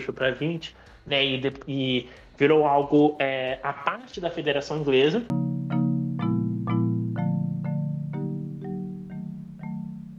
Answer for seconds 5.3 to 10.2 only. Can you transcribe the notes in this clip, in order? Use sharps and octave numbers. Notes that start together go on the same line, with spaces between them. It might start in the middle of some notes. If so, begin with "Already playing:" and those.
Already playing: C#3 F3 A#3 D#4
C#3 F3 A#3 D#4
A#2 F3 G#3 B3 E4
A#2 F3 G#3 B3 E4
D3 F3 A3
D3 F3 A3
D3 F#3 A#3 D#4 G4
D3 F#3 A#3 D#4 G4
D#3 F#3 A3
D#3 F#3 A3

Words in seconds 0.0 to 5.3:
foi para 20, né? E, e virou algo é, a parte da Federação Inglesa.